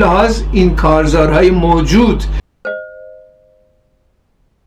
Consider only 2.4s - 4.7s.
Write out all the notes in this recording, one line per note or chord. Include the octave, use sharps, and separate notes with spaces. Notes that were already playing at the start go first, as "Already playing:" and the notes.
C5 D#5